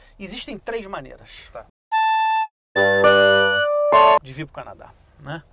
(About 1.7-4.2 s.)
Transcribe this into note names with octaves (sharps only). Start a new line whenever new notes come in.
A5
G2 A6
D5 F#6
A3 C#5 E5 A5 C6